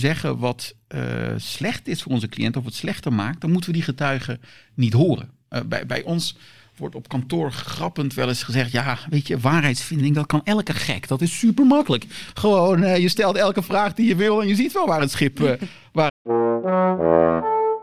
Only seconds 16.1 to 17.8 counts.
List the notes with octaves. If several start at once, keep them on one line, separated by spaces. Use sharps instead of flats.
A#2
F#3
E2
A4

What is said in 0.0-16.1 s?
zeggen wat eh, slecht is voor onze cliënt of het slechter maakt, dan moeten we die getuige niet horen. Eh, bij, bij ons wordt op kantoor grappend wel eens gezegd: ja, weet je, waarheidsvinding, dat kan elke gek. Dat is super makkelijk. Gewoon, eh, je stelt elke vraag die je wil en je ziet wel waar het schip, waar